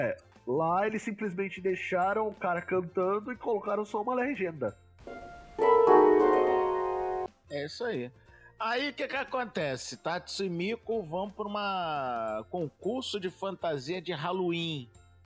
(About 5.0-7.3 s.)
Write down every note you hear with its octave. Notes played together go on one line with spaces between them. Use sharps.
F5
A4 A#4 E5 B5
A3 D#4 F#4 G#4
F#4 C5 E5 F5
D#5
A#5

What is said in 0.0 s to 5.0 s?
É, lá eles simplesmente deixaram o cara cantando e colocaram só uma legenda.